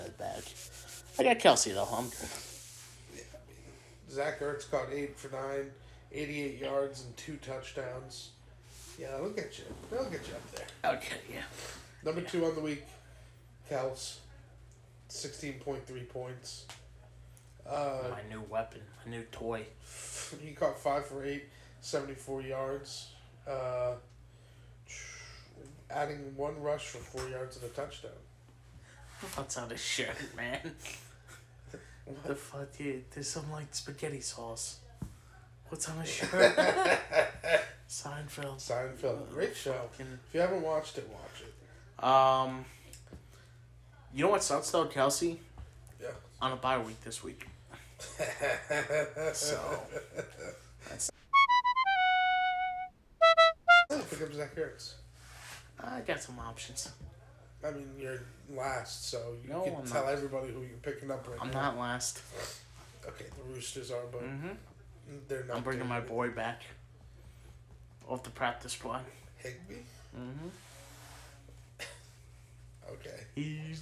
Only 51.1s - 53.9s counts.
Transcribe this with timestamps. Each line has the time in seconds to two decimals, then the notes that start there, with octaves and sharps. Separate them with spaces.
51.33 C#6
51.48 B5
51.64 B5
51.76 C6
51.85 G5
51.96 F#5
53.21 E5
53.37 E5
53.68 F5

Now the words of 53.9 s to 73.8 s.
Oh, pick up Zach Ertz. I got some options. I mean, you're last, so you No, can I'm tell not. everybody who you're picking up right I'm now. not last. Okay, the Roosters are, but Mm-hmm. they're not. I'm bringing doing my it. boy back. Off the practice squad. Higby. Mm-hmm. Okay, He's